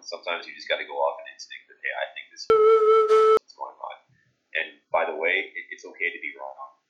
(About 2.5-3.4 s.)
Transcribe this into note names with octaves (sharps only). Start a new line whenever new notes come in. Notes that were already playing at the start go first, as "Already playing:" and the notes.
Already playing: A4
A4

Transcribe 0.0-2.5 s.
Sometimes you just got to go off an instinct that hey, I think this is